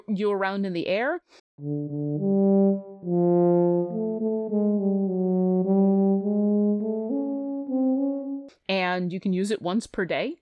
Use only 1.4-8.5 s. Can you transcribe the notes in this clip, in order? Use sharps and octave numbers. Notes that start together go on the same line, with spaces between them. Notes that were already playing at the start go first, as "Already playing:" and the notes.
D3
D3
G3
F3
A3
A3
G#3
G3
F#3
G3
G#3
A3
C#4
C4
C#4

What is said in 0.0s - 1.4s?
you around in the air,